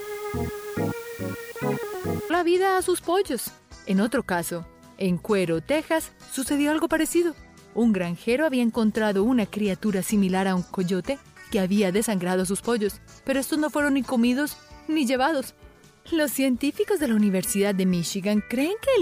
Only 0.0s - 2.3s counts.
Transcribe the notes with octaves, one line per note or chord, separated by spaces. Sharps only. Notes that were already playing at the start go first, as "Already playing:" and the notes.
Already playing: G#4
E2 B2 A#3
G#2 E3 A#3 C#4 A#4
G#2 F#3 C#4
A#4
C#3 G#3 B3 B4
G#4
A#4
G#4
F#4
F#2 E3 A#3 G#4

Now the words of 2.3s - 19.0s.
la vida a sus pollos. En otro caso, en Cuero, Texas, sucedió algo parecido. Un granjero había encontrado una criatura similar a un coyote que había desangrado a sus pollos, pero estos no fueron ni comidos ni llevados, los científicos de la Universidad de Michigan creen que